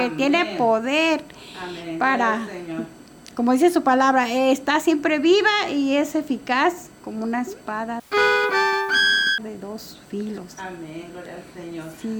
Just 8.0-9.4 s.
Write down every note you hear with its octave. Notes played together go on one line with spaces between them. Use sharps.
G#4 B4
G4 A5
G6 G#6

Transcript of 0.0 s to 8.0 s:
Amén. tiene poder, para-. Como dice su palabra, eh, está siempre viva y es eficaz como una espada